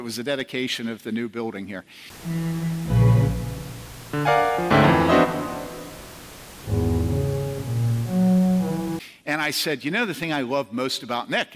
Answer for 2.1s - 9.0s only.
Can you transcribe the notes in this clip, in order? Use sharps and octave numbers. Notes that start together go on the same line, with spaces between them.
E3
A#1 C#3 B4
D3
A#4 D5 F5 F#5 G#5
F3
D2 G#2 D3 C#4 E5 G5
F2 E3
B3 D4 F#4 C5 D#5 E5
G#1 E2
C#3
A#2
F#3
E3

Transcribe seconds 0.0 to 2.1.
It was the dedication of the new building here.